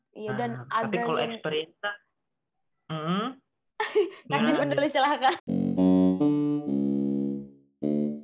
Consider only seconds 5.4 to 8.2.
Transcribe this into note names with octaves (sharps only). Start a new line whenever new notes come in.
F#1
F#2
D3
C#2
D2